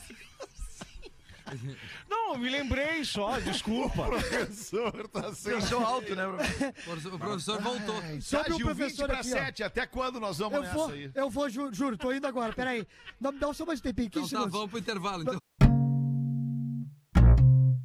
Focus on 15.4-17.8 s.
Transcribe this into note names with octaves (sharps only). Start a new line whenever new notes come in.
C#3 A#3
A#1 E3
C3